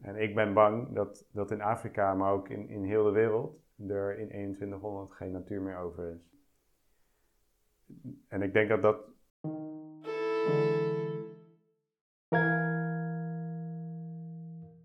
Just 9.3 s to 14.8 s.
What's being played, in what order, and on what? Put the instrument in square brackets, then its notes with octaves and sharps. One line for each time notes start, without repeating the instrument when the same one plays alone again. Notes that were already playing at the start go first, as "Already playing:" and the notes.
[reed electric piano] D#3
[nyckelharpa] E4 A4
[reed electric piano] D3 E3 G#3
E3 A#4 F5 G#6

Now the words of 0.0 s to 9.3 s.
En ik ben bang dat, dat in Afrika, maar ook in, in heel de wereld, er in 2100 geen natuur meer over is. En ik denk dat dat